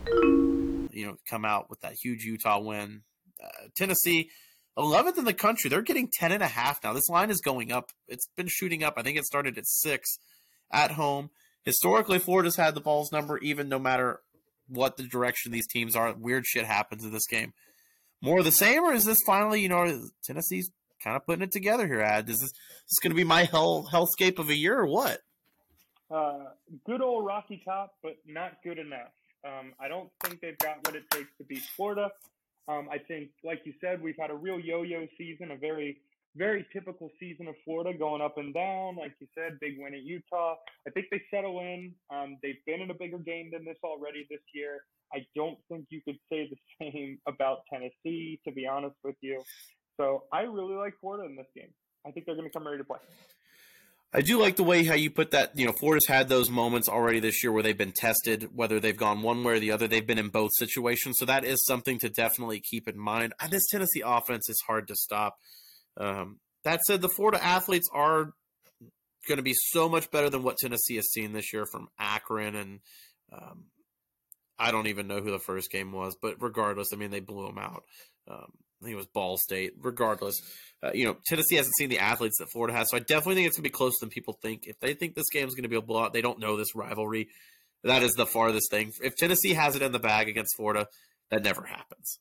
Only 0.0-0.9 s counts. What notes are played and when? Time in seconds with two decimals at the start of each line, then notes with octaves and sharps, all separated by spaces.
0.07 A#4
0.12 F4
0.17 E4
0.23 C#4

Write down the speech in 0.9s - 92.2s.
You know, come out with that huge Utah win. Uh, Tennessee 11th in the country. They're getting 10 and a half now. This line is going up. It's been shooting up. I think it started at six at home. Historically, Florida's had the Vols' number even no matter what the direction these teams are. Weird shit happens in this game. More of the same, or is this finally, you know, Tennessee's kind of putting it together here, Ad? Is this, is this going to be my hell hellscape of a year or what? Uh, good old Rocky Top, but not good enough. Um, I don't think they've got what it takes to beat Florida. Um, I think, like you said, we've had a real yo-yo season, a very, very typical season of Florida going up and down. Like you said, big win at Utah. I think they settle in. Um, they've been in a bigger game than this already this year. I don't think you could say the same about Tennessee, to be honest with you. So I really like Florida in this game. I think they're going to come ready to play. I do like the way how you put that. You know, Florida's had those moments already this year where they've been tested, whether they've gone one way or the other. They've been in both situations, so that is something to definitely keep in mind. And this Tennessee offense is hard to stop. Um, that said, the Florida athletes are going to be so much better than what Tennessee has seen this year from Akron and um, I don't even know who the first game was, but regardless, I mean they blew them out. Um, I think it was Ball State. Regardless, uh, you know Tennessee hasn't seen the athletes that Florida has, so I definitely think it's going to be closer than people think. If they think this game is going to be a blowout, they don't know this rivalry. That is the farthest thing. If Tennessee has it in the bag against Florida, that never happens.